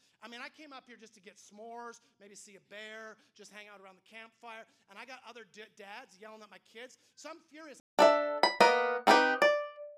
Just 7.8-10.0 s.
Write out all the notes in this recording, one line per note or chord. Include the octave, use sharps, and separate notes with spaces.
D4 A4 E5
B5
A#3 B3 A#4 B4 D#5
C4 D#4 E4 G4 B4
D5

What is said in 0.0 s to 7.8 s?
I mean, I came up here just to get s'mores, maybe see a bear, just hang out around the campfire, and I got other d- dads yelling at my kids. So I'm furious.